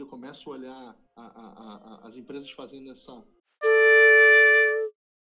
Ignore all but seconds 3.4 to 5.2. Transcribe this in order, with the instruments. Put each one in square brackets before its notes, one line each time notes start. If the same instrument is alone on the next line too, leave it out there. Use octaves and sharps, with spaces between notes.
[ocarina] A4 [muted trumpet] D5